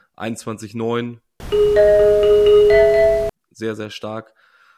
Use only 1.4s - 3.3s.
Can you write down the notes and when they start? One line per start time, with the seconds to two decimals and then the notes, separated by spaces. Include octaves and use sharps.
1.52 G#4
1.76 D#5
1.99 G#4
2.23 G#4
2.46 G#4
2.70 E5
2.94 E5